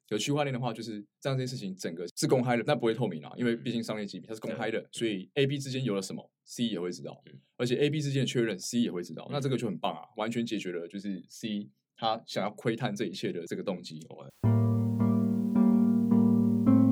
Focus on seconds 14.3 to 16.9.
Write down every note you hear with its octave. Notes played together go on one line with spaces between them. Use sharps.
A2 G3 A#3
A2 G3 A#3
A2 G3 A#3
A2 G3 A#3
A2 A3 C4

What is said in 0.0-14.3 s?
有区块链的话，就是让这件事情整个是公开的，那不会透明啊，因为毕竟商业机密它是公开的，所以 A、B 之间有了什么，C 也会知道嗯，而且 A、B 之间的确认 C 也会知道，那嗯这个就很棒啊，完全解决了就是 C 他想要窥探这一切的这个动机。